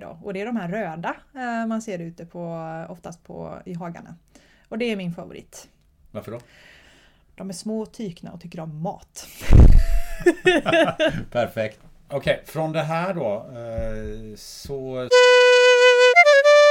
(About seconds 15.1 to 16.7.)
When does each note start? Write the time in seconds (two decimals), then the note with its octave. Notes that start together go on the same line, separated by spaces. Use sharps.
15.11 B4
16.15 F5
16.25 D5
16.33 C#5
16.43 D5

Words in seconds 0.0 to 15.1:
då och det är de här röda man ser ute på oftast på, i hagarna. Och det är min favorit. Varför då? De är små, tykna och tycker om mat. Perfekt. Okej, okay, från det här då eh, så